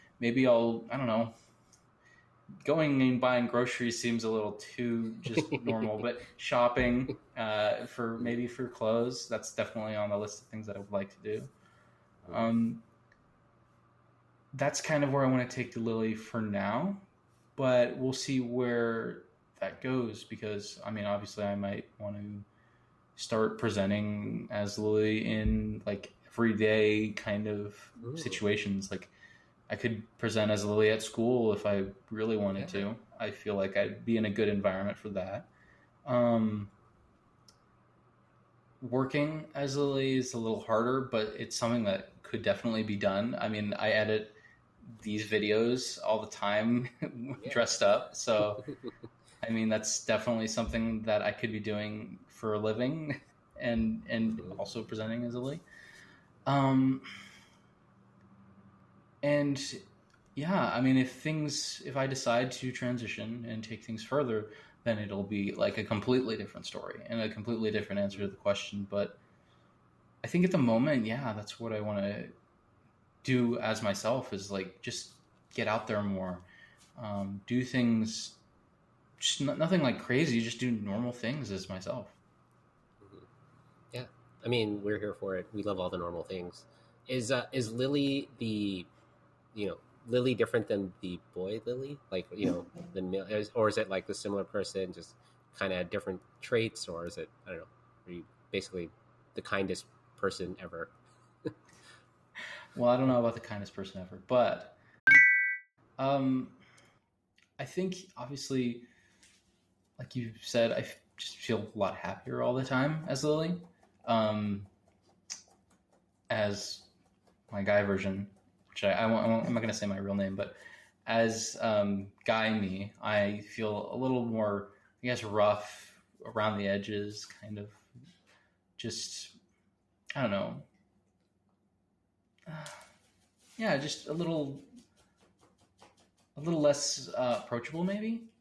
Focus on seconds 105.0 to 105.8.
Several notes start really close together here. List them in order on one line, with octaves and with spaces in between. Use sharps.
G6 C#7 B6